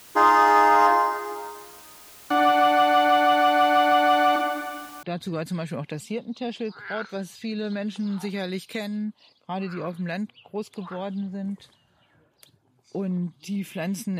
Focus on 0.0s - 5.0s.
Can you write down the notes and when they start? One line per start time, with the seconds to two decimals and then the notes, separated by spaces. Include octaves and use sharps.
0.15 D#4 F4 G#4
2.30 D4 F#5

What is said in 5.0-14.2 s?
Dazu gehört zum Beispiel auch das Hirtentäschelkraut, was viele Menschen sicherlich kennen, gerade die auf dem Land groß geworden sind. Und die Pflanzen